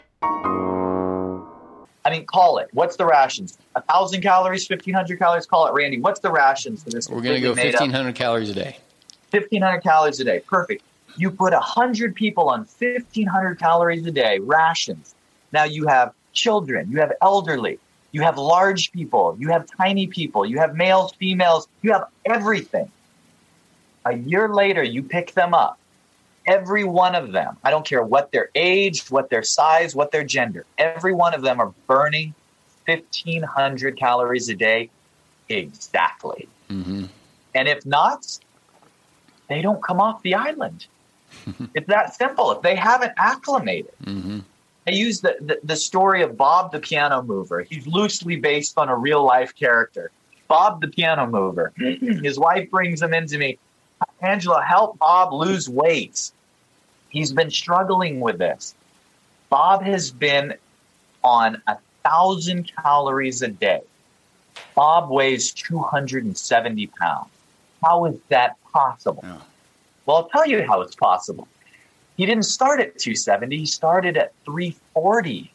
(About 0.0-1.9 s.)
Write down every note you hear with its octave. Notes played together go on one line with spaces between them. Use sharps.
A#5 C#6
F#2 C6 D#6